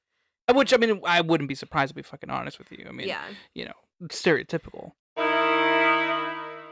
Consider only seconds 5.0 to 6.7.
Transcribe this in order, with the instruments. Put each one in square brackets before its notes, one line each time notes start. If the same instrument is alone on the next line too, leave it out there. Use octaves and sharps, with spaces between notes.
[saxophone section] D#3 E4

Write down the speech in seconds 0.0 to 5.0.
Which I mean, I wouldn't be surprised to be fucking honest with you. I mean, yeah. you know, stereotypical.